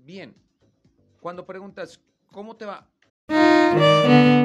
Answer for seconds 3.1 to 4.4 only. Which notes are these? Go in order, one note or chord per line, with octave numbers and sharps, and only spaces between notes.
D#4 F4
D#3 D5
D3 B3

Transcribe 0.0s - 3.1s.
Bien. Cuando preguntas, ¿cómo te va?